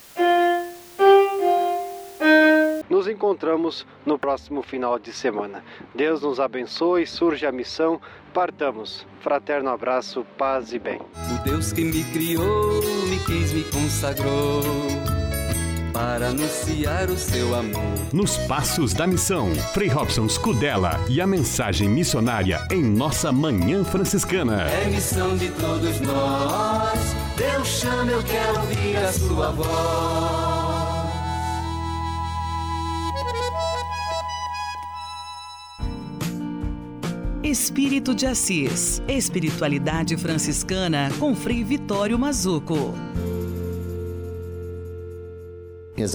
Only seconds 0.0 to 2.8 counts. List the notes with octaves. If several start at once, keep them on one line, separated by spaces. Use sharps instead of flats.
F4
G4
F4
D#4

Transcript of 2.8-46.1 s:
nos encontramos no próximo final de semana. Deus nos abençoe, surge a missão, partamos. Fraterno abraço, paz e bem. O Deus que me criou, me quis, me consagrou para anunciar o seu amor. Nos Passos da Missão, Frei Robson Scudella e a mensagem missionária em nossa Manhã Franciscana. É missão de todos nós, Deus chama, eu quero ouvir a sua voz. Espírito de Assis, Espiritualidade Franciscana com Frei Vitório Mazuco. Minhas